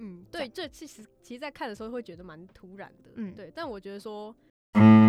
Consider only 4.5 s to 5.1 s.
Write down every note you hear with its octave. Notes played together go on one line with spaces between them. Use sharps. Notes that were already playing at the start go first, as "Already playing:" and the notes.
A2